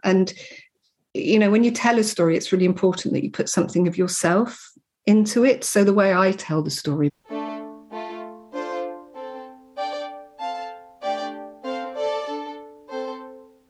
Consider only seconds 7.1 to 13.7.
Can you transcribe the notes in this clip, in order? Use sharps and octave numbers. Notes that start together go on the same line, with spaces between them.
A3 D4 A4
A3 F4 A4
D4 F4 A4 C5
C4 A4
D4 A4 D5 G5
C4 A4 F5 A5
A3 D4 G4 D5 G5
C4 A4 C5 F5
A4 D5
D4 A4
C4 A4 C5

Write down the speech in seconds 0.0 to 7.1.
And you know when you tell a story it's really important that you put something of yourself into it. So the way i tell the story